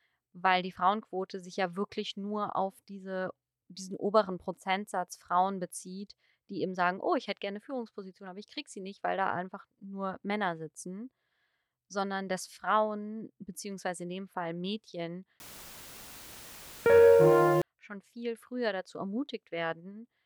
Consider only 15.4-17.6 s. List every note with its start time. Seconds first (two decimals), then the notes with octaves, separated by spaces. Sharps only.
16.86 A#4 C#5
17.20 D#3 F4